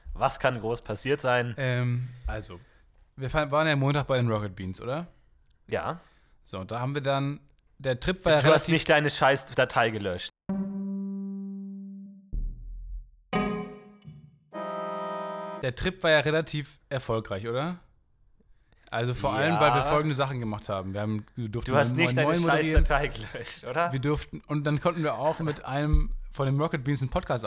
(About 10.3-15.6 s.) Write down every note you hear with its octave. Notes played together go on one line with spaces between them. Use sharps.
G3
E1
G#3 B3
F3 G3 G#3 D#4 E4 D#5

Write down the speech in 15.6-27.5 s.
Der Trip war ja relativ erfolgreich, oder? Also vor Ja. allem, weil wir folgende Sachen gemacht haben. Wir haben wir durften Du hast nicht deine Moin scheiß moderieren. Datei gelöscht, oder? Wir durften, und dann konnten wir auch mit einem von den Rocket Beans einen Podcast